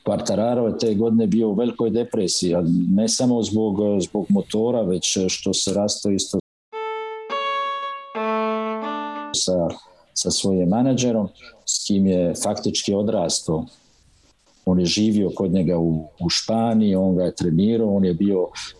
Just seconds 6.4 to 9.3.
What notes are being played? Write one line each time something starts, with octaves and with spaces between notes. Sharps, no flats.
A4
C#5
A3
D4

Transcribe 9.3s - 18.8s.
sa, sa svojim menadžerom, s kim je faktički odrastao. On je živio kod njega u, u Španiji, on ga je trenirao, on je bio uh,